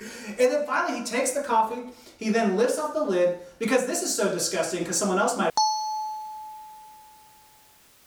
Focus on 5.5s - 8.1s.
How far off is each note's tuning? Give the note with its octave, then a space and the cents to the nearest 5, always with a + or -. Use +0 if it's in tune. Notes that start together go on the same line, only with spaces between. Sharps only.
A5 -35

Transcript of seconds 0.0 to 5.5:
And then finally he takes the coffee. He then lifts off the lid because this is so disgusting because someone else might